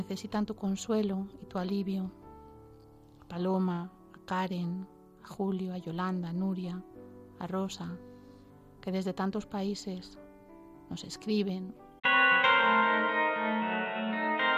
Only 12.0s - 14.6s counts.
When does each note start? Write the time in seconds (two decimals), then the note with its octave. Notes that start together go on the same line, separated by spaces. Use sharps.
12.05 C4 B4 C#5
12.31 F#3
12.44 A#4 C5
12.57 A3
12.83 D#4
13.09 D#4
13.36 A3
13.62 F#3
13.87 A3
14.13 D#4
14.39 C4 A#4 C5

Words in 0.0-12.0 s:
necesitan tu consuelo y tu alivio. A Paloma, a Karen, a Julio, a Yolanda, a Nuria, a Rosa, que desde tantos países nos escriben